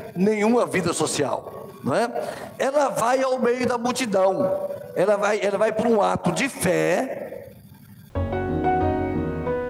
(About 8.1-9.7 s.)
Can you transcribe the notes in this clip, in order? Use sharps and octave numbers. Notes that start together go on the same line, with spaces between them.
F#1 C#4 C#5
F#4 F#5
E2 D#3
F#4 F#5
F#1 D#4 D#5
E2 D#3
B3 B4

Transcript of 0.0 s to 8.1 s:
nenhuma vida social. Não é? Ela vai ao meio da multidão. Ela vai, ela vai para um ato de fé.